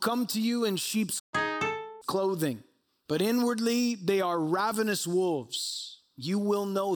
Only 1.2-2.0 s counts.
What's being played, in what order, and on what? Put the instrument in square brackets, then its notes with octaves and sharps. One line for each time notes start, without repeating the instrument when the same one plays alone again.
[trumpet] D#4 [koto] G#4
[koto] A4